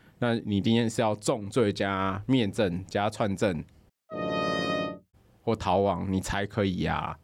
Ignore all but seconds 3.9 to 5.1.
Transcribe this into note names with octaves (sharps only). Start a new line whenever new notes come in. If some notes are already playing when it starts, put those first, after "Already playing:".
A1 F#2 D3 F3 D4 D#5